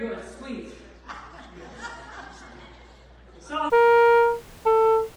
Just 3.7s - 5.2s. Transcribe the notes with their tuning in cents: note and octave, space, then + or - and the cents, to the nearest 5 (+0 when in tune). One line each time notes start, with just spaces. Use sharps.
A#4 +10
A4 +20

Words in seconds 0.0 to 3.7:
good, sweet. So